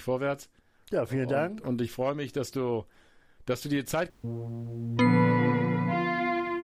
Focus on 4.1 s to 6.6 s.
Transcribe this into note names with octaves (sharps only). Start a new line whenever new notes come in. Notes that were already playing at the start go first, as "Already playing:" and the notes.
A#2
D3 F3 B3 B4 C7
F4